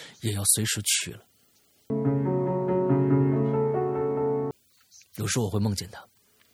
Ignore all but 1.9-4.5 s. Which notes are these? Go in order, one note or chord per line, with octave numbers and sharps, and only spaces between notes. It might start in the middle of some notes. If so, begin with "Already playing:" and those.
Already playing: C#3 A3
C#3
F#3
F#3
F#3
C#3
C#3
A3
A4
F#4
A4
A4